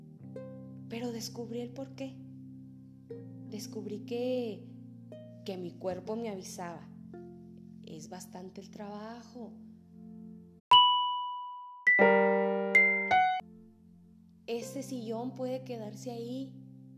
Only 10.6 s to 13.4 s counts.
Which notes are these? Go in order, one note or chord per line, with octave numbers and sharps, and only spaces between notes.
B5 F#7
B6
G3 A#4
C7
F#5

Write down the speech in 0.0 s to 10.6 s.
pero descubrí el por qué. Descubrí que, que mi cuerpo me avisaba es bastante el trabajo.